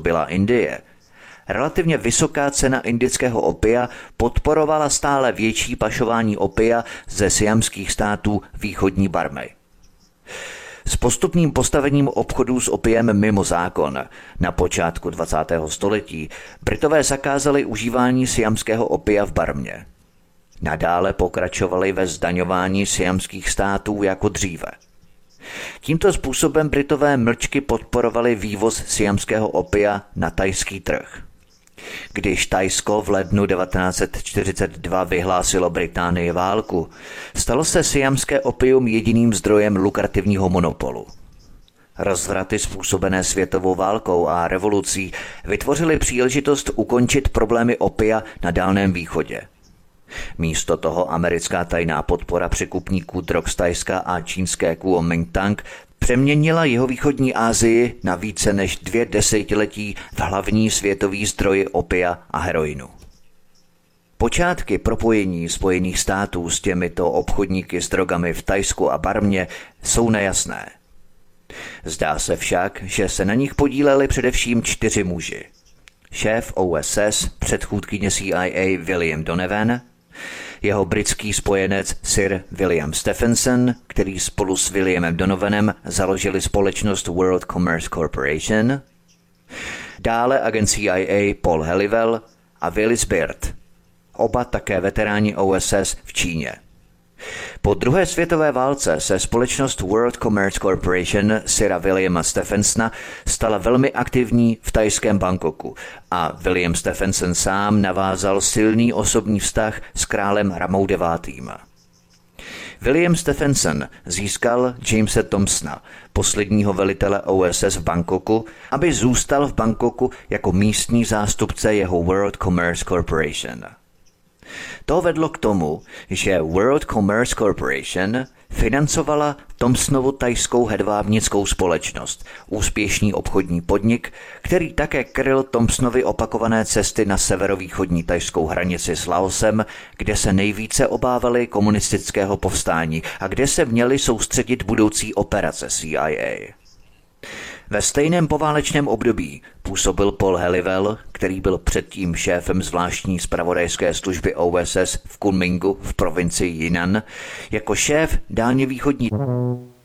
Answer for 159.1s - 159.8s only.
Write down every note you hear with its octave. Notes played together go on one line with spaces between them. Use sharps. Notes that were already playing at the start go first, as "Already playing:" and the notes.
G#2
C#3
B2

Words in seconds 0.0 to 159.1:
byla Indie, Relativně vysoká cena indického opia podporovala stále větší pašování opia ze siamských států východní Barmy. S postupným postavením obchodů s opiem mimo zákon na počátku 20. století Britové zakázali užívání siamského opia v Barmě. Nadále pokračovali ve zdaňování siamských států jako dříve. Tímto způsobem Britové mlčky podporovali vývoz siamského opia na tajský trh. Když Tajsko v lednu 1942 vyhlásilo Británii válku, stalo se siamské opium jediným zdrojem lukrativního monopolu. Rozvraty způsobené světovou válkou a revolucí vytvořily příležitost ukončit problémy opia na Dálném východě. Místo toho americká tajná podpora překupníků drog z Tajska a čínské Kuomintang přeměnila jeho východní Asii na více než dvě desetiletí v hlavní světový zdroj opia a heroinu. Počátky propojení Spojených států s těmito obchodníky s drogami v Tajsku a Barmě jsou nejasné. Zdá se však, že se na nich podíleli především čtyři muži. Šéf OSS, předchůdkyně CIA William Donovan, jeho britský spojenec Sir William Stephenson, který spolu s Williamem Donovanem založili společnost World Commerce Corporation, dále agent CIA Paul Halliwell a Willis Beard, oba také veteráni OSS v Číně. Po druhé světové válce se společnost World Commerce Corporation Sira Williama Stephensona stala velmi aktivní v tajském Bangkoku a William Stephenson sám navázal silný osobní vztah s králem Ramou IX. William Stephenson získal Jamesa Thompsona, posledního velitele OSS v Bangkoku, aby zůstal v Bangkoku jako místní zástupce jeho World Commerce Corporation. To vedlo k tomu, že World Commerce Corporation financovala Thomsonovu tajskou hedvábnickou společnost, úspěšný obchodní podnik, který také kryl Thomsonovi opakované cesty na severovýchodní tajskou hranici s Laosem, kde se nejvíce obávali komunistického povstání a kde se měly soustředit budoucí operace CIA. Ve stejném poválečném období působil Paul Halliwell, který byl předtím šéfem zvláštní spravodajské služby OSS v Kunmingu v provincii Jinan, jako šéf dálně východní